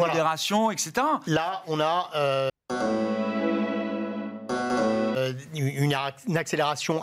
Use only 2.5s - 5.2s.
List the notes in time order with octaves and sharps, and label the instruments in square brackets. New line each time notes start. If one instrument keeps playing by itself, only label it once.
[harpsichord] B2
[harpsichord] A2 [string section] G#3 C#4 E4 B4 E5
[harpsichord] B2 [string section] B3 F#4 B4 E5
[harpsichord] B2
A2